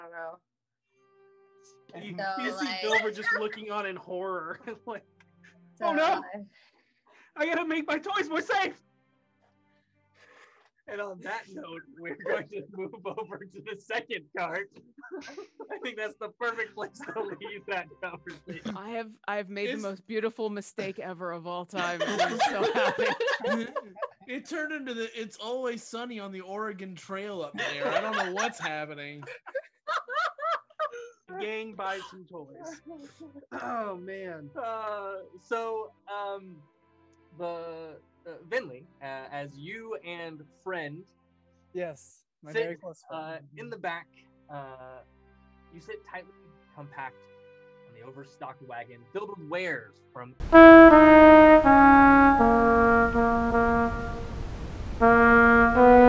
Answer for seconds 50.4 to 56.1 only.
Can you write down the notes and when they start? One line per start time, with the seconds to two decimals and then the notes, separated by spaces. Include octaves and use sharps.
50.54 E4
50.90 D#4
51.65 C#4
52.40 A#3
53.15 A#3
53.52 A#3
55.02 A#3
55.77 B3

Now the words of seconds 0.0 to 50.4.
don't know. You, So, see like- Silver just looking on in horror. like, So, Oh, no. I gotta make my toys more safe. And on that note, we're going to move over to the second card. I think that's the perfect place to leave that conversation. I have I've made It's- the most beautiful mistake ever of all time. I'm so happy. it turned into the it's always sunny on the Oregon Trail up there. I don't know what's happening. Gang buys some toys. Oh man. Uh, so um, the uh, Vinley, uh, as you and friend Yes, my sit very close uh, friend. in the back, uh, you sit tightly compact on the overstocked wagon filled with wares from